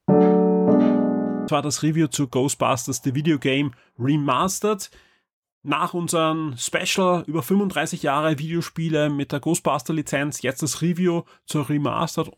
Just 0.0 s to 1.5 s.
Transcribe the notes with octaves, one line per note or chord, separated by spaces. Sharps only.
F#3 A3 D4
B2 G#3 D4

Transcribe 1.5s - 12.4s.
zwar das Review zu Ghostbusters The Video Game Remastered. Nach unserem Special über 35 Jahre Videospiele mit der Ghostbuster Lizenz, jetzt das Review zur Remastered